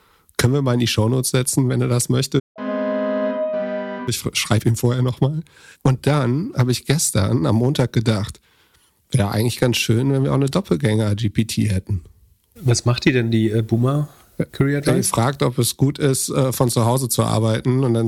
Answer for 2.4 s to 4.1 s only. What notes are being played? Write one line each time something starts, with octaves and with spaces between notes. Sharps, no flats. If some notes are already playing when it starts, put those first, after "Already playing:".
G#3 B3 C4 D#5
G3 B3